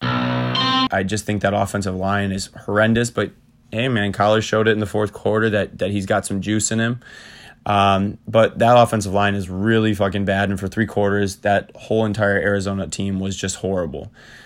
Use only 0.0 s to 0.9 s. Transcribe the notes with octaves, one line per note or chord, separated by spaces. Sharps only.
B1
C4 C6